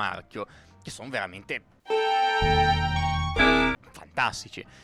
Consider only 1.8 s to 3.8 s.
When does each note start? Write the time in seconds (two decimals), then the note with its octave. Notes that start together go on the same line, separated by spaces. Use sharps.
1.90 A4 G5 A#5
2.42 E1 D#2
2.96 C#6
3.36 D#1 G#3 C4 D4 E4 A#4 D6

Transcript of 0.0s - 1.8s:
marchio, che sono veramente